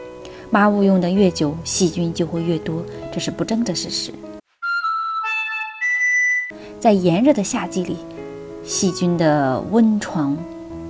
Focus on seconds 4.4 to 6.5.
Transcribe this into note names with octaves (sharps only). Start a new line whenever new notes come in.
F6
E6
A5
B6